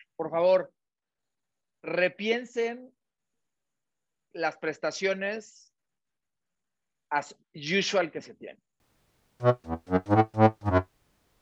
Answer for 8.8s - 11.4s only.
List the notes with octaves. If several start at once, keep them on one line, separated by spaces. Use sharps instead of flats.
B2
E2
F#2
G#2
A2
A2
G#2
F#2